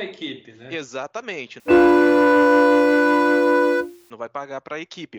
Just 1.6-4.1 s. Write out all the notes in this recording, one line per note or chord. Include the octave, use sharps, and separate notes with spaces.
D4 F4 B4 E7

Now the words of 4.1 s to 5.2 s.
não vai pagar para a equipe,